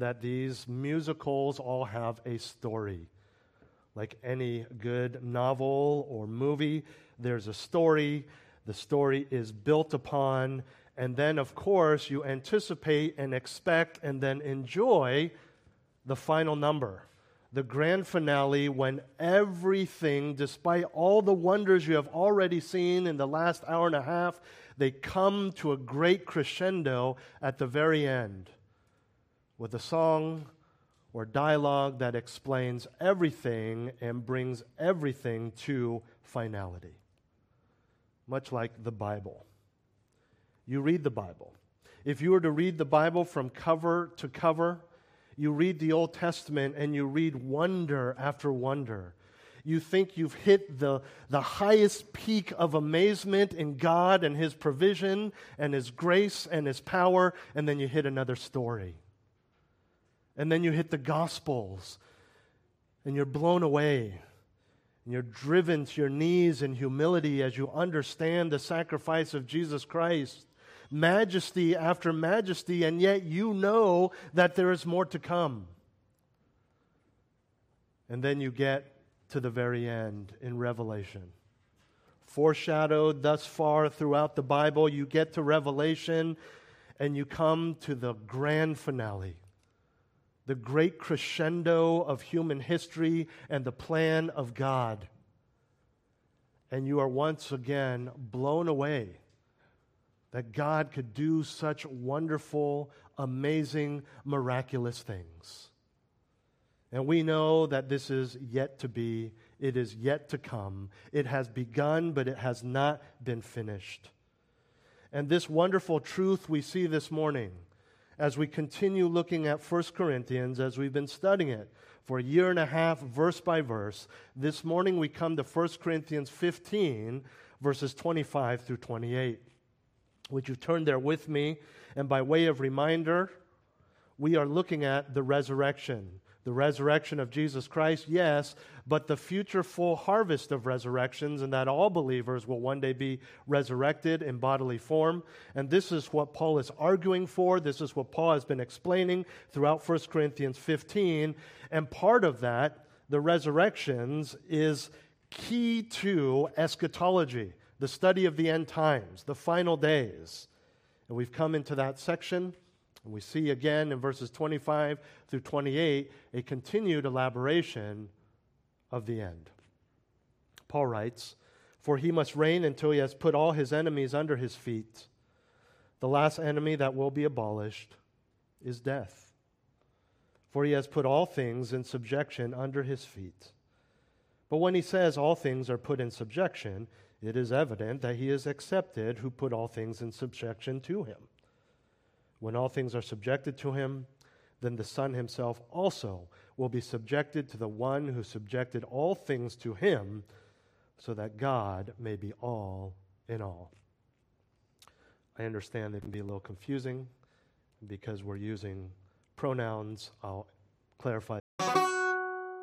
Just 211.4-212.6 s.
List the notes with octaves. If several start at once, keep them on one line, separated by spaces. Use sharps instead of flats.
F#3
B3
F#4